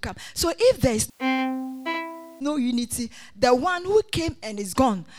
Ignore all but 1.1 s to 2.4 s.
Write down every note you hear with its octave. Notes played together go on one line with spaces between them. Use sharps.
C4
E4